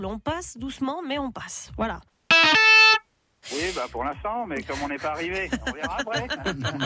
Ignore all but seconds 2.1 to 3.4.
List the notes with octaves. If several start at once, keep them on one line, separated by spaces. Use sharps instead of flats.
E4
D#4
A4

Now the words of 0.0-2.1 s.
On passe doucement, mais on passe. Voilà.